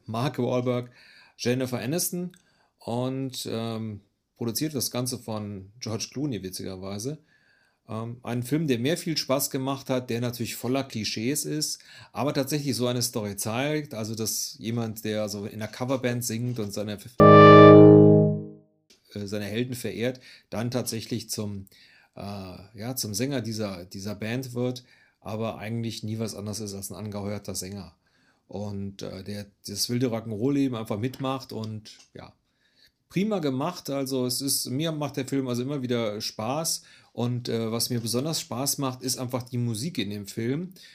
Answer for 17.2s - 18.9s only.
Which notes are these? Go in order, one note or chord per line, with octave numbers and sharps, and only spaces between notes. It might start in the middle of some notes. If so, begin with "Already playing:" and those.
Already playing: G#2 D#3 G#3 D5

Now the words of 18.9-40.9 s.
äh, seine Helden verehrt, dann tatsächlich zum, äh, ja, zum Sänger dieser, dieser Band wird, aber eigentlich nie was anderes ist als ein angeheuerter Sänger. Und äh, der das wilde Rock'n'Roll-Leben einfach mitmacht und ja, prima gemacht. Also es ist, mir macht der Film also immer wieder Spaß. Und äh, was mir besonders Spaß macht, ist einfach die Musik in dem Film.